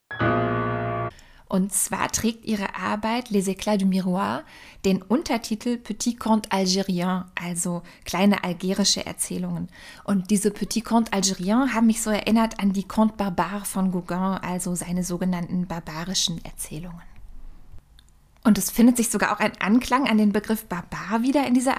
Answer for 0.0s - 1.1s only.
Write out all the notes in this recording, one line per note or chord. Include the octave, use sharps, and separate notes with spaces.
G#6
B1 A#2 F3 G#3 D#6 F#6